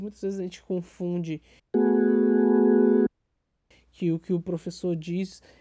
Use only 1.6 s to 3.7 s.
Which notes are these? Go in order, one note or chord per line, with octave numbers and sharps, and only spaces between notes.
A3 B3 F#4 G#4